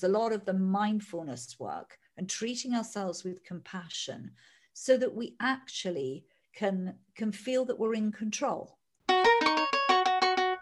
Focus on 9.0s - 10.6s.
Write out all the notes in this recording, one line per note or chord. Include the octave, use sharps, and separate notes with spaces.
F#4
A#4 A#5
D#4 C#6
C#5
C#5
F#4 C#6
F#4
F#4 C#6
F#4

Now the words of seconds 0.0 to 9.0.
a lot of the mindfulness work, and treating ourselves with compassion so that we actually can, can feel that we're in control